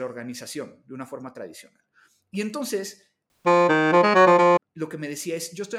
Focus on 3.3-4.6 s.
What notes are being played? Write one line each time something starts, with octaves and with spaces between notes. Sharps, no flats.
F3
D#3
F3
G#3
F#3
F3
F3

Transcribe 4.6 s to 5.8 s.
lo que me decía es, yo estoy